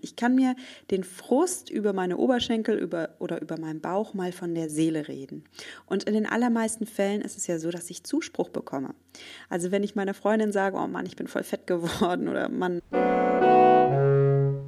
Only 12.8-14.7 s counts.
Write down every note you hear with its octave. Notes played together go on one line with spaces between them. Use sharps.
F#3 A3 B3 C4 D4 F#4
D#3 A3 B3 F#4
C#3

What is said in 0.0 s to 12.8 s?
Ich kann mir den Frust über meine Oberschenkel über, oder über meinen Bauch mal von der Seele reden. Und in den allermeisten Fällen ist es ja so, dass ich Zuspruch bekomme. Also wenn ich meiner Freundin sage, oh Mann, ich bin voll fett geworden oder Mann,